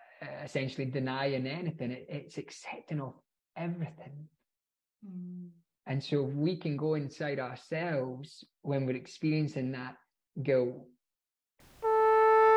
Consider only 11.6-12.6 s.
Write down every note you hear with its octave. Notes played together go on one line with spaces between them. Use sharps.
A4